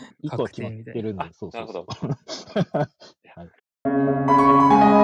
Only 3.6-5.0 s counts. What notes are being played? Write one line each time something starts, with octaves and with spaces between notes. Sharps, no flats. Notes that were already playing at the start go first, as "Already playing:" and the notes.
C#3
C#3
C#3 B5
C#6
C#3
B5
G#3 G#5
D#5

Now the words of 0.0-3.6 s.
1個は決まってるんで、そうそうそう。はい。